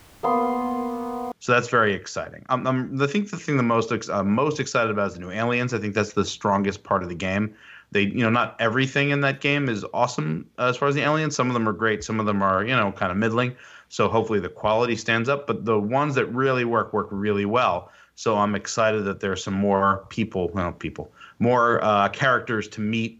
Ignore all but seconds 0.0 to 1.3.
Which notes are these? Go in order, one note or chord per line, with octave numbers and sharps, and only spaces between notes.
A#3 B3 C6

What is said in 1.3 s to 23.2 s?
So that's very exciting. Um, um, I think the thing the most ex- uh, most excited about is the new aliens. I think that's the strongest part of the game. They, you know, not everything in that game is awesome as far as the aliens. Some of them are great. Some of them are, you know, kind of middling. So hopefully the quality stands up. But the ones that really work work really well. So I'm excited that there's some more people, well, people, more uh, characters to meet